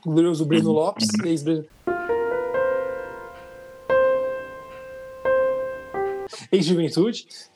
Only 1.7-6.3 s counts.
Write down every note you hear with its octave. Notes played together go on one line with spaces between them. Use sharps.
F4
A#4
B4
C5
C5
C5
G4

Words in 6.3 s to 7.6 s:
ex-Juventude.